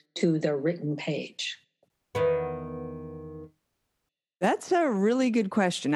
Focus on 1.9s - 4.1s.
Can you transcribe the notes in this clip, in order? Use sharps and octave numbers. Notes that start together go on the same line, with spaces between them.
E2 D#3 B3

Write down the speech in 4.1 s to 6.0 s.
That's a really good question.